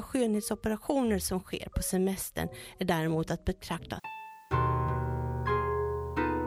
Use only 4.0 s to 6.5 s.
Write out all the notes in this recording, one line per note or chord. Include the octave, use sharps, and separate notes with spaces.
A5
D#2 B2 A4 C6
B2
A#3 G#4 C6 G#6
B3 D#4 F4 A4 B4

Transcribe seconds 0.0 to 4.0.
skönhetsoperationer som sker på semestern är däremot att betrakta